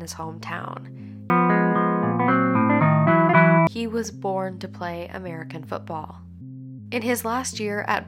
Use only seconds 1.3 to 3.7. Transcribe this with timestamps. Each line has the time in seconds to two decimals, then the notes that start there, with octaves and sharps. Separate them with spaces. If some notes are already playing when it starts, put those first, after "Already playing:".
Already playing: F3 B3
1.50 G#3
1.75 F3
2.03 A#2
2.19 B3
2.28 F#3 C4
2.55 A2
2.70 D4
2.81 A2 D#3 D#4
3.07 E3 F#3 E4
3.29 F4
3.33 E3 F#3 E4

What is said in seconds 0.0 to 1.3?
his hometown.